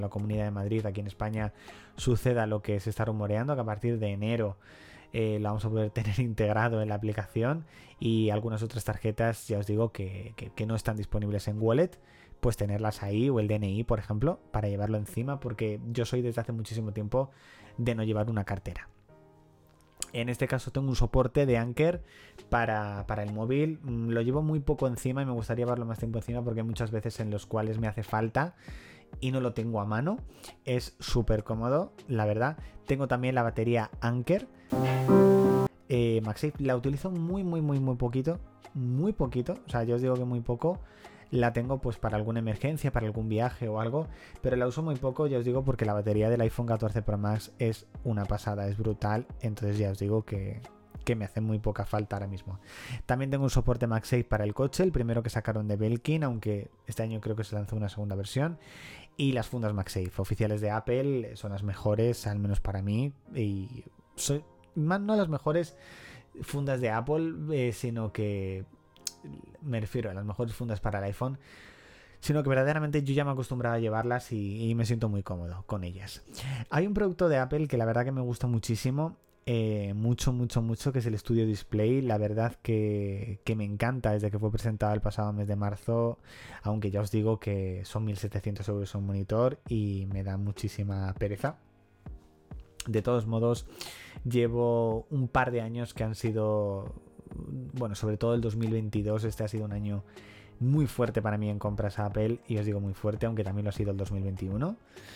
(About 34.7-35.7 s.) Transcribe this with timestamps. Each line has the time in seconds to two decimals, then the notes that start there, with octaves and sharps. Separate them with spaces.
34.72 C3
35.08 G3 C4 G4
35.44 C3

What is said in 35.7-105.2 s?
eh, MagSafe la utilizo muy, muy, muy, muy poquito. Muy poquito. O sea, yo os digo que muy poco. La tengo pues para alguna emergencia, para algún viaje o algo. Pero la uso muy poco, ya os digo, porque la batería del iPhone 14 Pro Max es una pasada, es brutal. Entonces ya os digo que, que me hace muy poca falta ahora mismo. También tengo un soporte MagSafe para el coche, el primero que sacaron de Belkin, aunque este año creo que se lanzó una segunda versión. Y las fundas MagSafe oficiales de Apple son las mejores, al menos para mí. Y soy, más no las mejores fundas de Apple, eh, sino que me refiero a las mejores fundas para el iPhone sino que verdaderamente yo ya me he acostumbrado a llevarlas y, me siento muy cómodo con ellas. Hay un producto de Apple que la verdad que me gusta muchísimo eh, mucho, mucho, mucho, que es el Studio Display. La verdad que, me encanta desde que fue presentado el pasado mes de marzo, aunque ya os digo que son 1700 euros un monitor y me da muchísima pereza. De todos modos, llevo un par de años que han sido, bueno, sobre todo el 2022, este ha sido un año muy fuerte para mí en compras a Apple, y os digo muy fuerte, aunque también lo ha sido el 2021.